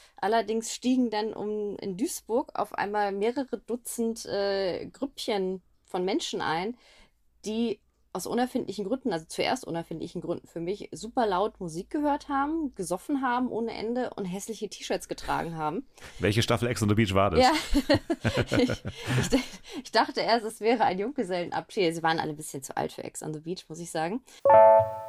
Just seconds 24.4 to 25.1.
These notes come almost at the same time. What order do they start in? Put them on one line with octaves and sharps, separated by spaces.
C#5 A5 E5